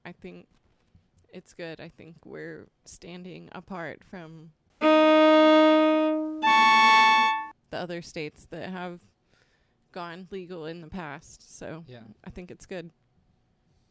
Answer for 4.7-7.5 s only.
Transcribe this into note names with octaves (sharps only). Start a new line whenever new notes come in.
D#4
A5 C#6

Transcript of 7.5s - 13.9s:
the other states that have gone legal in the past. So Yeah. I think it's good.